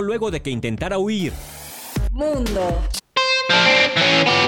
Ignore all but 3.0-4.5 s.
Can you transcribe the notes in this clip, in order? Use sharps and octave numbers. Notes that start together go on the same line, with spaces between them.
C5
F3 D4
C4 D4
E3 C#4
B3 G4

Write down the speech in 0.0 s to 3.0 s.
luego de que intentara huir. Mundo.